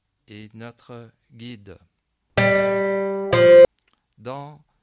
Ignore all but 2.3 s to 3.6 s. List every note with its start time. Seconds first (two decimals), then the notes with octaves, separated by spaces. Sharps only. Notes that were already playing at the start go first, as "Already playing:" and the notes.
2.38 G3
3.33 F3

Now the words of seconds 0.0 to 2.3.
et notre guide.